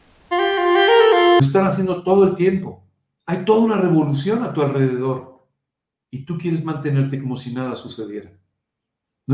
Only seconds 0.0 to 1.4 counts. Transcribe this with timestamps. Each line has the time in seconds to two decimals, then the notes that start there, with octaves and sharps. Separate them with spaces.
0.32 F4
0.39 G4
0.58 F4
0.76 G4
0.88 A#4
1.00 A4
1.13 F4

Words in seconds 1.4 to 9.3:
están haciendo todo el tiempo. Hay toda una revolución a tu alrededor y tú quieres mantenerte como si nada sucediera. No